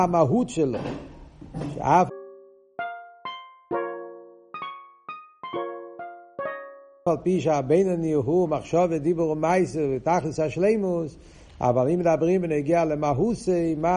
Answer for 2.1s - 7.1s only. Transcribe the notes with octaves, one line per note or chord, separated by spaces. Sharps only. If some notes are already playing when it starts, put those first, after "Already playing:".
Already playing: G4 C#5
F5
C6
F4 A#4 C#5
D#6
C#6
D#6
C6
F4 A#4 C#5 C#6
F5
C#5
D#5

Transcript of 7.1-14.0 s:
על פי שהבינוני הוא מחשבה ודיבור ומעשה בתכלית השלימות, אבל אם מדברים בנוגע למהותו, מה